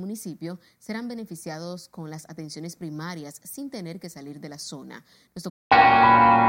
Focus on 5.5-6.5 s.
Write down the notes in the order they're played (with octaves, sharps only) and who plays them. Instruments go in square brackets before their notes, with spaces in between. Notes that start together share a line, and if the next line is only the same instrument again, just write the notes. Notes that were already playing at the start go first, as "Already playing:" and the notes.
[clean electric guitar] A#2 G3 A#3 C#4 F#4 [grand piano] G5
[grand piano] B5